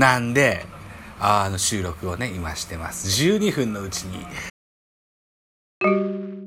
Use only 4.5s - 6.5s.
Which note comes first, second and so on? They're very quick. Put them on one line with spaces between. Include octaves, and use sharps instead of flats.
F#4 G3 G4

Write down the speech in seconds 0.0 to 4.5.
なんで、あの収録をね、今してます。12分のうちに